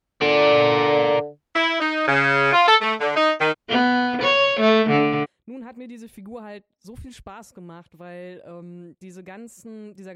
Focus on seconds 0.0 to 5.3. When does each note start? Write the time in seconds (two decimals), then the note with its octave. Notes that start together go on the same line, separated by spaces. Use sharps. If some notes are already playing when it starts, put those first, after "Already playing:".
0.22 D3 A#4 D5
1.55 E4
1.80 D#4
2.07 C#3
2.53 F4
2.67 A4
2.81 A3
3.00 D3
3.16 D#4
3.40 D#3
3.69 B3
4.22 C#5
4.60 A3
4.90 D3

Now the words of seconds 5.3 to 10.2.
Nun hat mir diese Figur halt so viel Spaß gemacht, weil ähm, diese ganzen, dieser